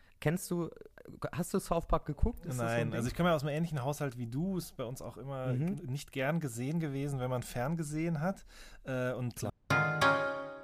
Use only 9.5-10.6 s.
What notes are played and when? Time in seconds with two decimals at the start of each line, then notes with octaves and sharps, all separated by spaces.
9.70 D3 D#3 G#3 F4
10.01 C#4 D#4 F4 G4 C#5 D#5